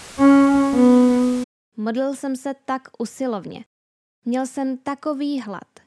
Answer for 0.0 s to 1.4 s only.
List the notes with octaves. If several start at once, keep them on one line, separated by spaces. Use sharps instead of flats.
C#4
B3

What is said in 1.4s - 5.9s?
Modlil jsem se tak usilovně. Měl jsem takový hlad,